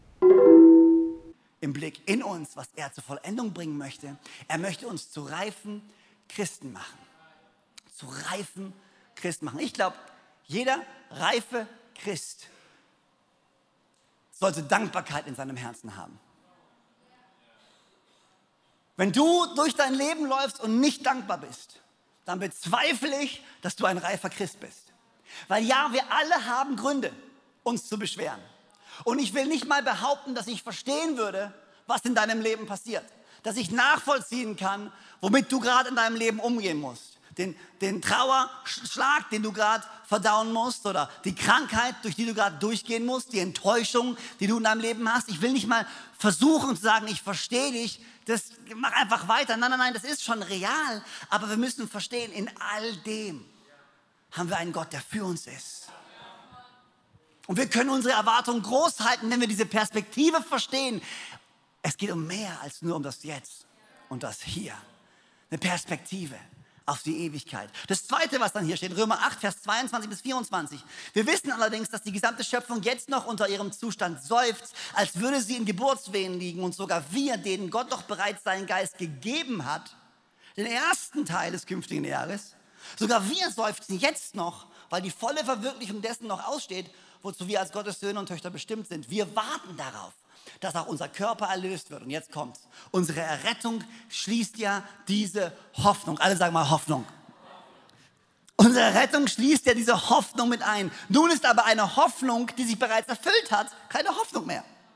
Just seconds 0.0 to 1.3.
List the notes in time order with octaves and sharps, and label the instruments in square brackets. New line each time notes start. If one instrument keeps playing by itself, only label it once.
[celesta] F#4
G4
B4
E4